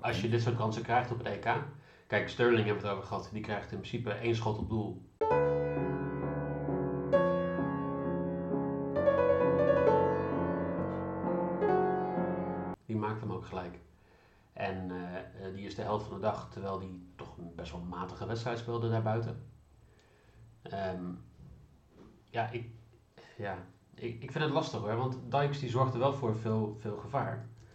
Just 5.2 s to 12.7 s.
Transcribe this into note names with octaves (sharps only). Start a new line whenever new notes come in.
A4
D2 B4
C#3 F#3
D2
C#3 F#3
F2 C#5
C#3 G#3
F2
C#3 G#3
F#1 D5
C#5
B4
C#5
F2 C#3 B4
D5
C#5
B4
F#1 A4
F2 C#3
F#1
F#2 F3
G#4
F#1 F#4
F#2 F3